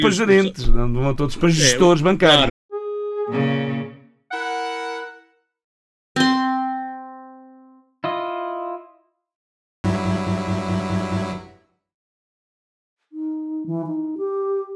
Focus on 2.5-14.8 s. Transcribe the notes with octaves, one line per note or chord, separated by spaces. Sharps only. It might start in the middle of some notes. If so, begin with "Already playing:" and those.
G#4
A#2 C#3
E4 A#4 F#5
C4 C6
E4 F4 D#5
G2 F#3 E4
D#4
E3
D#4
G4